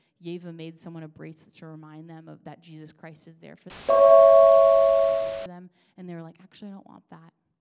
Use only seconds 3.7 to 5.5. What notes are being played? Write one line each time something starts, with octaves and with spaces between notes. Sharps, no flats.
C#5 E5 C#6